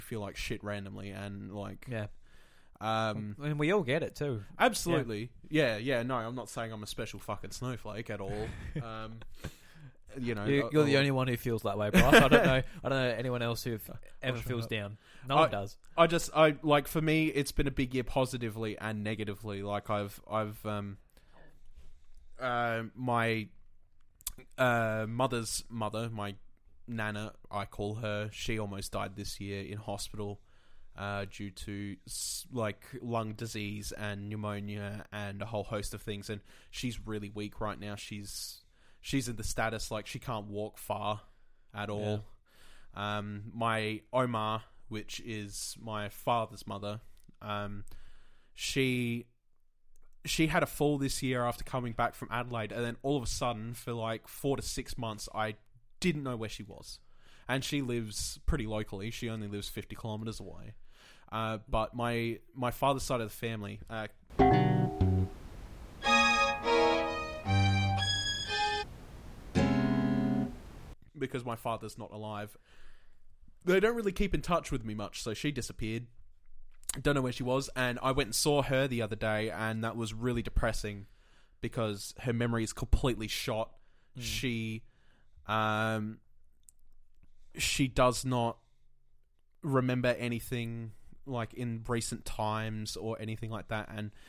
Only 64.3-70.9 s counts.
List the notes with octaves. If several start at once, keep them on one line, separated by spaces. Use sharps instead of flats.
G#1 C4 G4 F5 F#5
B2 D3 F#3 D#4
F#2
A#3 C#5 G#5 D#6 G#6 A#6
B3 E4 A#4 C#5 D#5 G#5
D#5
G2 G5
G#6
G#4 G#5 G6 A6
C3 G#3 B3 C#4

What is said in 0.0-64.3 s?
feel like shit randomly and like yeah, um mean, we all get it too. absolutely yeah. yeah no i'm not saying i'm a special fucking snowflake at all um you know You, uh, you're the uh, only one who feels that way, Bryce. I don't know. I don't know anyone else who ever feels down. No I- one does. I just I like for me it's been a big year positively and negatively. Like I've I've um uh my uh mother's mother, my nana, I call her, she almost died this year in hospital uh due to like lung disease and pneumonia and a whole host of things and she's really weak right now. She's she's in the status like she can't walk far at all. Um, my Omar, which is my father's mother, um, she she had a fall this year after coming back from Adelaide, and then all of a sudden, for like four to six months, I didn't know where she was. And she lives pretty locally. She only lives fifty kilometers away. Uh, but my my father's side of the family, uh,